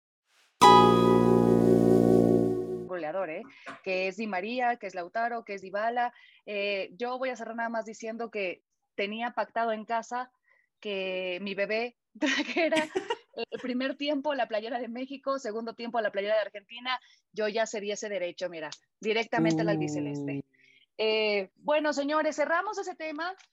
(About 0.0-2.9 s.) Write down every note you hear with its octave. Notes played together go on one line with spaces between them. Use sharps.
A#1 F#4 G#4 B5 D#6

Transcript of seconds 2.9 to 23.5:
goleador, ¿eh? Que es Di María, que es Lautaro, que es Dybala. Eh, yo voy a cerrar nada más diciendo que tenía pactado en casa que mi bebé trajera el primer tiempo la playera de México, segundo tiempo la playera de Argentina. Yo ya sería ese derecho, mira, directamente al albiceleste. Eh, bueno, señores, cerramos ese tema.